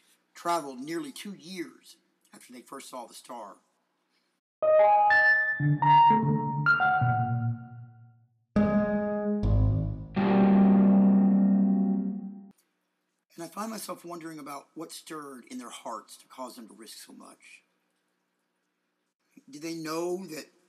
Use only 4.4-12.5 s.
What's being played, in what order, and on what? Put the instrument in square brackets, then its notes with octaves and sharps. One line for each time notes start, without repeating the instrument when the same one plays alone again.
[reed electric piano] D#5
G#5
A6
D3
A#5
A3
D3
F6
F#5
A#2
[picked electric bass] G#3
G#1
[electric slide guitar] F#3 G3 A#3 C4 F4 G4